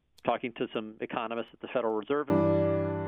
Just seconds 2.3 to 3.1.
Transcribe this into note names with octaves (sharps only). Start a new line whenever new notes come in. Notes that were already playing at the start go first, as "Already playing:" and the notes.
Already playing: G2 E3 G3 D4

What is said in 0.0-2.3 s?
talking to some economists at the Federal Reserve